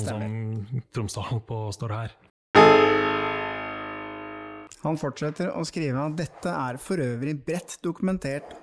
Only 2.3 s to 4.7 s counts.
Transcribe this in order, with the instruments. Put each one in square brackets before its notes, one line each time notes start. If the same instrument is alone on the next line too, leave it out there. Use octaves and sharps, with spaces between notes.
[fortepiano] G#1 G#4 A4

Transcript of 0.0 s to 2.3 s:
stemmer. som Tromsdal påstår her.